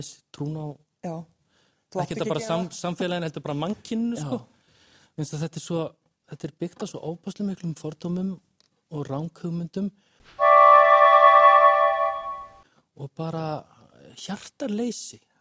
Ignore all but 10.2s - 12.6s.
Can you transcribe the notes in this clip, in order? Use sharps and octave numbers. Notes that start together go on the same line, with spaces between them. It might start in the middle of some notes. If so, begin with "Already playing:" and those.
D5 E5 G5 C#6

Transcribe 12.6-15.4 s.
og bara hjartarleysi